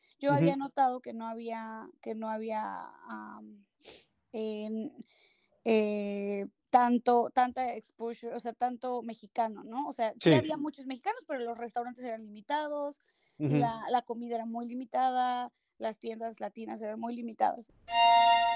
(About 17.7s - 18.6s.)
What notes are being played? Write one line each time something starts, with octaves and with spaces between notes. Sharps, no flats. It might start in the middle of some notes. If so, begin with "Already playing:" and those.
F5 A#5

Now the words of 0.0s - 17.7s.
yo había notado que no había, que no había eh, tanto, tanta exposure, o sea, tanto mexicano, ¿no? O sea, sí, había muchos mexicanos, pero los restaurantes eran limitados, la, la comida era muy limitada, las tiendas latinas eran muy limitadas.